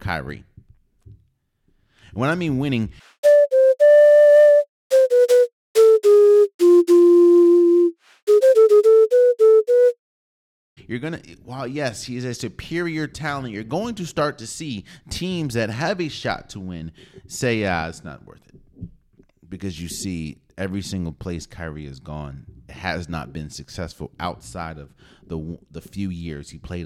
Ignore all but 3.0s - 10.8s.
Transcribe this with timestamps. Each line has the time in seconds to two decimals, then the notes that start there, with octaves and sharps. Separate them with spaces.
3.24 D5
3.52 C5
3.80 D5
4.92 C5
5.11 B4
5.29 B4
5.76 A4
6.04 G#4
6.60 F4
6.88 F4
8.28 G#4
8.42 C5
8.56 A4
8.70 G#4
8.84 A4
9.11 B4
9.39 A4
9.68 B4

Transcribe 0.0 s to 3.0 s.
Kyrie. When I mean winning,